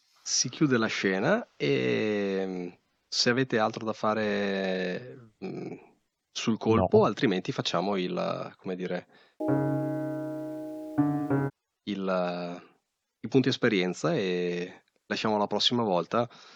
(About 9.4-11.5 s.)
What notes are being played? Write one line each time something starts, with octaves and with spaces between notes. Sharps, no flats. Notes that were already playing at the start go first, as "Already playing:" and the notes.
Already playing: D#4 F#4 A#4 D#5 G#5
C#3
D3
C#3